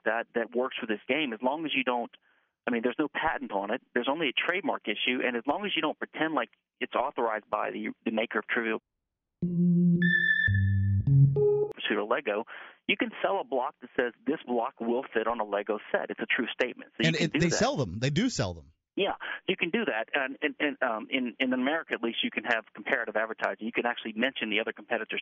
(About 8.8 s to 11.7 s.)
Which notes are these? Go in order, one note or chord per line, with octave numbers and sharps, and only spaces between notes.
F3
A6
G2
C#3
G#4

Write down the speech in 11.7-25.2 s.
Pursuit or Lego, you can sell a block that says this block will fit on a Lego set. It's a true statement. So and it, they that. sell them. They do sell them. Yeah, you can do that, and, and, and um, in in America at least, you can have comparative advertising. You can actually mention the other competitor's